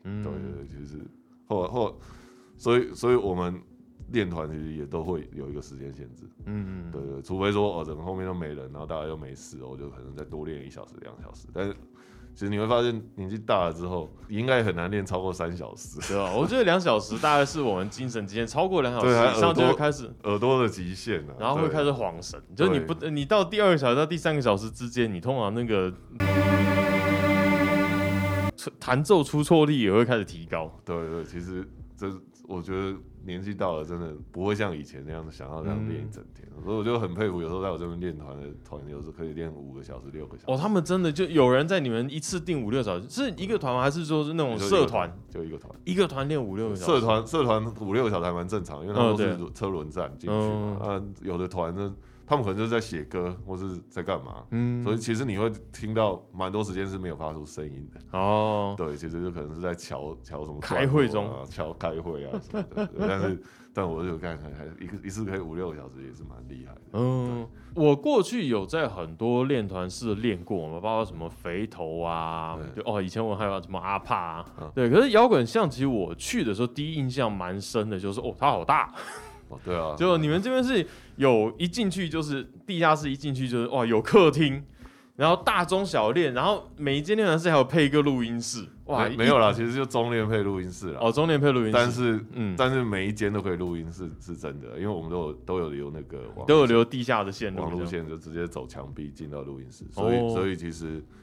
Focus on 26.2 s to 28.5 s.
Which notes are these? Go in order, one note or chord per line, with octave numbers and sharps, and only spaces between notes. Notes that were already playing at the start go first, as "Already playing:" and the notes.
Already playing: G2 E3 G3 D4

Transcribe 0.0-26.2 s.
对对，就是或或，所以所以我们练团其实也都会有一个时间限制。嗯嗯，对对，除非说哦，整个后面都没人，然后大家又没事，我就可能再多练一小时、两小时，但是。其实你会发现，年纪大了之后，应该很难练超过三小时，对吧？我觉得两小时大概是我们精神极限，超过两小时以上就会开始耳朵的极限了，然后会开始晃神。就是你不，你到第二个小时到第三个小时之间，你通常那个